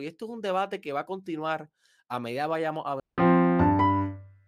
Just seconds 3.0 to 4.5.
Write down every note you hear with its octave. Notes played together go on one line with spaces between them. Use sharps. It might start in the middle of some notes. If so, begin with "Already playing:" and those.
F3 C4
G2 A5
B5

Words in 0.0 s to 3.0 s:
Y esto es un debate que va a continuar a medida vayamos